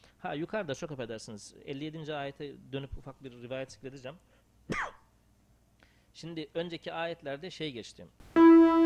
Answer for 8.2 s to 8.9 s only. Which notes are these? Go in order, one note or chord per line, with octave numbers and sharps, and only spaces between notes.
E4